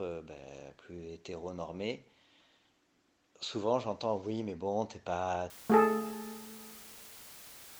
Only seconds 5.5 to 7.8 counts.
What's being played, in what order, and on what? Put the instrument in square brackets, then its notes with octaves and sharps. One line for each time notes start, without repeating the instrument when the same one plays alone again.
[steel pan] A3 G#4 A4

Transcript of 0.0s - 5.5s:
euh, ben, plus hétéronormées, souvent j'entends oui mais bon t'es pas